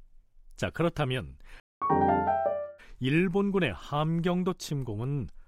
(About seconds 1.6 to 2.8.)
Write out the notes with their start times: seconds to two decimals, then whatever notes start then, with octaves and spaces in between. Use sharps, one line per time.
1.82 C#6
1.90 F2 D3 G3 G5 A#5
2.01 G5
2.08 F5 A5
2.27 E5 G5
2.46 D5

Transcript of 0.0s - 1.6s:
자, 그렇다면